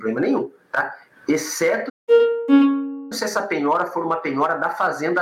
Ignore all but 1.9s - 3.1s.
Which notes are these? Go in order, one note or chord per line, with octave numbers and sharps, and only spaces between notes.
A#4
C#4